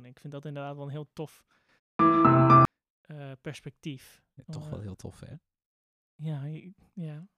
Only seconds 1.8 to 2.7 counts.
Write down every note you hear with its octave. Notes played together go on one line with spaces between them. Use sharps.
E3 D6
C3 E6
C3 D6